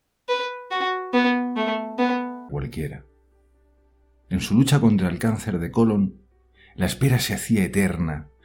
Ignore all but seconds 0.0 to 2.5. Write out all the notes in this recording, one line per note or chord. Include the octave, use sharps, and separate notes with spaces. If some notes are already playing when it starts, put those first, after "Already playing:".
B4
F#4
B3
A3
B3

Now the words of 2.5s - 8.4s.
cualquiera. En su lucha contra el cáncer de colon, la espera se hacía eterna